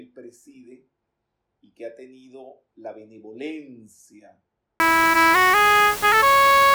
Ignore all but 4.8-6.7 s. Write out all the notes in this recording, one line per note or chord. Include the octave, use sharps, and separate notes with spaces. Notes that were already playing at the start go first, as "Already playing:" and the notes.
Already playing: E4
E4
F#4
G#4
G#4
A4
C#5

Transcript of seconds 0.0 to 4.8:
él preside y que ha tenido la benevolencia